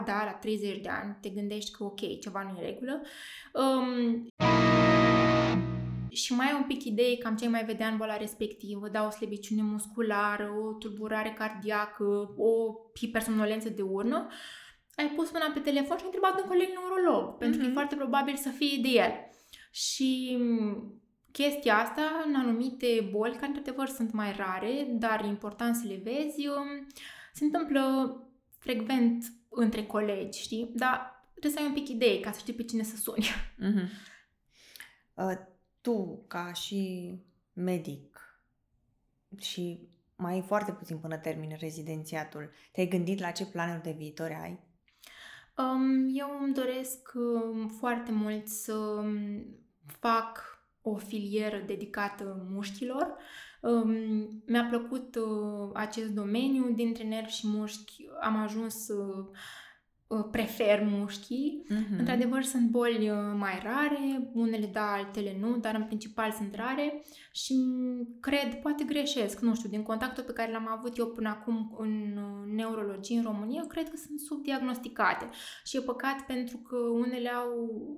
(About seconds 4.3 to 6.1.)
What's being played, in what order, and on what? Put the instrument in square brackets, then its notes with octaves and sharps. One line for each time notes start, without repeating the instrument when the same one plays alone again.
[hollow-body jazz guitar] B1 B5 [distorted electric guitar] F#3 A#3 [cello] D#4 E4 [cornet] D#5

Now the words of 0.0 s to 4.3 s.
da, la 30 de ani, te gândești că ok, ceva nu e în regulă. Um,